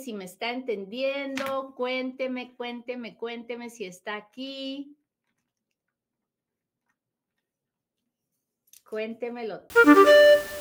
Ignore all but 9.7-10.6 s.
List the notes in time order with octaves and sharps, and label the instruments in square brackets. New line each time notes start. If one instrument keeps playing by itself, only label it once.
[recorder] A#4
D4
G4
D5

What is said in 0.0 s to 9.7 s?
si me está entendiendo, cuénteme, cuénteme, cuénteme si está aquí. Cuéntemelo